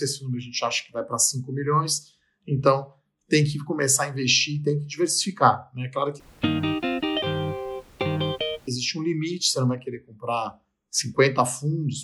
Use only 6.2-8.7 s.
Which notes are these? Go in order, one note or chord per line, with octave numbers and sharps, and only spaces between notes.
G2 D#3 A#3 D#4
D#4 G4
C4 F4
D#4 G4
D#5
G2 D#3 G4 C5
G2 D#3 G4 C5
G4 C5
A#4 D#5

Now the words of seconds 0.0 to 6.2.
Esse número a gente acha que vai para 5 milhões. Então, tem que começar a investir, tem que diversificar. É né? claro que